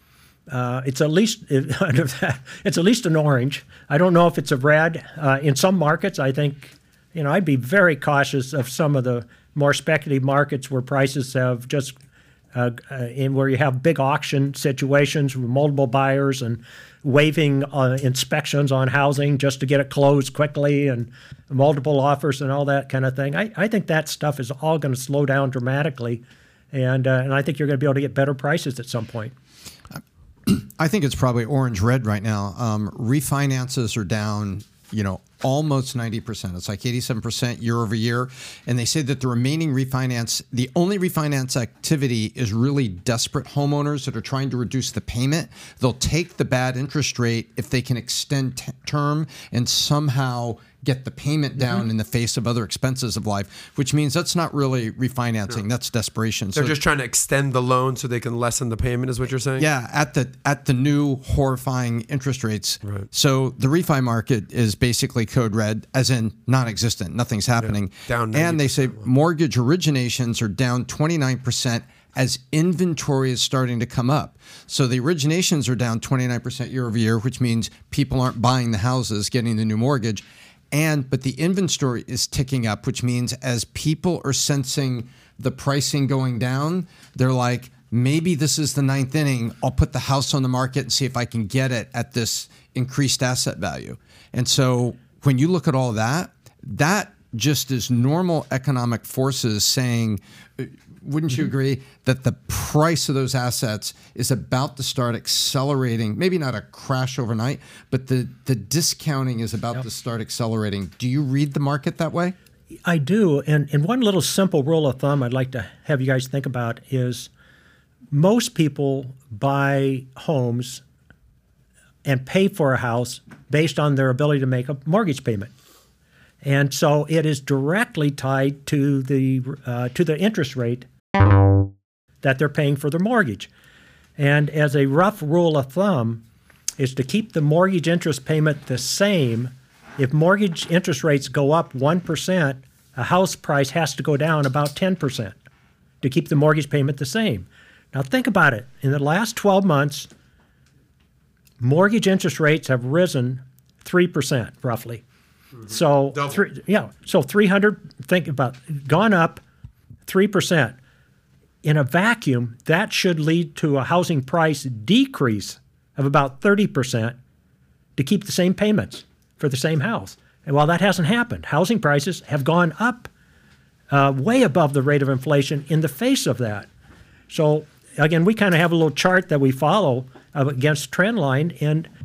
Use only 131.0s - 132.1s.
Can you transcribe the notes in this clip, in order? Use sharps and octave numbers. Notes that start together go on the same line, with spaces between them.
G3
G2
G#2
G2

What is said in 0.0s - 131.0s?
uh, it's at least it's at least an orange. I don't know if it's a red. Uh, in some markets, I think you know I'd be very cautious of some of the more speculative markets where prices have just uh, uh in where you have big auction situations with multiple buyers and waiving uh, inspections on housing just to get it closed quickly and multiple offers and all that kind of thing. I, I think that stuff is all going to slow down dramatically, and uh, and I think you're going to be able to get better prices at some point. I think it's probably orange red right now. Um, refinances are down, you know, almost 90%. It's like 87% year over year. And they say that the remaining refinance, the only refinance activity is really desperate homeowners that are trying to reduce the payment. They'll take the bad interest rate if they can extend t- term and somehow get the payment down mm-hmm. in the face of other expenses of life, which means that's not really refinancing. No. That's desperation. They're so, just trying to extend the loan so they can lessen the payment, is what you're saying? Yeah, at the at the new horrifying interest rates. Right. So the refi market is basically code red, as in non-existent. Nothing's happening. Yeah, down. And they say mortgage originations are down 29 percent as inventory is starting to come up. So the originations are down 29% year over year, which means people aren't buying the houses, getting the new mortgage. And but the inventory is ticking up, which means as people are sensing the pricing going down, they're like, maybe this is the ninth inning. I'll put the house on the market and see if I can get it at this increased asset value. And so when you look at all that, that just is normal economic forces saying wouldn't you mm-hmm. agree that the price of those assets is about to start accelerating? Maybe not a crash overnight, but the, the discounting is about yep. to start accelerating. Do you read the market that way? I do. And, and one little simple rule of thumb I'd like to have you guys think about is most people buy homes and pay for a house based on their ability to make a mortgage payment. And so it is directly tied to the uh, to the interest rate